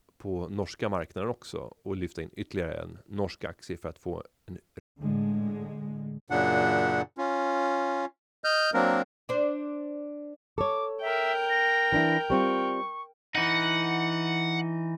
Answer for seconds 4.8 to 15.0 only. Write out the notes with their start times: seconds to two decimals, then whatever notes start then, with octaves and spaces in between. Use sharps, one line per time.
5.00 A2 D3 G#3
6.30 F#2 A#2 C#3 D4 F#5
7.18 C#4 F4
8.44 D#5 F6 G6
8.74 F#3 A#3 C4 D4 A#4
9.29 D4 C5
10.58 A4 C#5 D6
11.01 A#4 E5 G5
11.49 A#6
11.92 E3 D4 E4
12.30 G3 C4 F4 C#6
13.35 E3 D#4 F#5